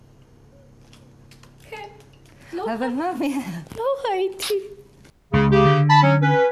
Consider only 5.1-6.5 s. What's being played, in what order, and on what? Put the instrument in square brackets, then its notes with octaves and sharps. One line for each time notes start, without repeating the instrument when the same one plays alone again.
[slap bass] C#2 [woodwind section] C#3
[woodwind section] C#3 G4
[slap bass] D3
[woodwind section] A5 B5
F#3 C#4
C#4 B4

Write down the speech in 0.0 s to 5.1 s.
לא, אבל מה, מי... לא ראיתי.